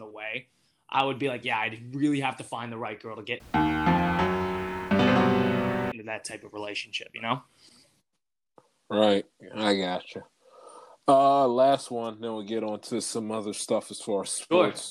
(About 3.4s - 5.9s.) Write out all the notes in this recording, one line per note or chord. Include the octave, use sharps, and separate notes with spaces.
D#2 D#3
F2 F3
F#2 F#3
G2 G3
B2 B3
C3 C4
F#3 F#4